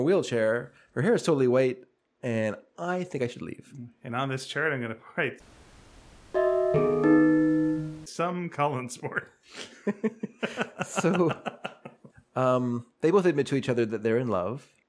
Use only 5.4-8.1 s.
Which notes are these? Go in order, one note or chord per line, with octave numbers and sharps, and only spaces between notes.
F#4 D#5 E5
D#3 B3 G#4 A4
D#4 B4